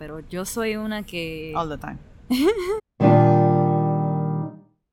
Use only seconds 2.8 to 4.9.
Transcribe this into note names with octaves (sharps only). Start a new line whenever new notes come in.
A#2 D#3 G3 A#3 D4 F4